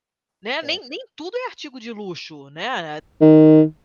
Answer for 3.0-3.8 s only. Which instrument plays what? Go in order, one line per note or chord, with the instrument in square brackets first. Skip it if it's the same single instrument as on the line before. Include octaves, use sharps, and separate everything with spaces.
[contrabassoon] D#3